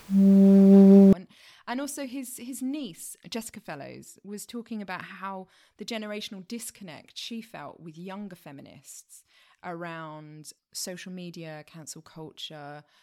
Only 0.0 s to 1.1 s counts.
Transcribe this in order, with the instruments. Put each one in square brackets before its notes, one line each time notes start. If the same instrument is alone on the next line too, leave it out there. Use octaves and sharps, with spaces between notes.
[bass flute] G3